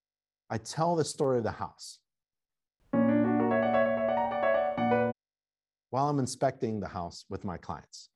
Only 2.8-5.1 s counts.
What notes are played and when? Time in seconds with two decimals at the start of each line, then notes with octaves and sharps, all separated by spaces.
2.93 A#2 C#4
3.09 D4
3.24 D4 F#4
3.40 F#4 A#4
3.51 C#5 E5
3.62 D5 F#5
3.73 C#5 E5
3.85 C#5 E5
3.97 C#5 E5
4.08 D5 F#5
4.17 A#5
4.24 G5
4.31 D5 F#5
4.43 C#5 E5
4.54 D5 F#5
4.77 A#2 D5 F#5
4.91 B4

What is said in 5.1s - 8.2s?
while I'm inspecting the house with my clients.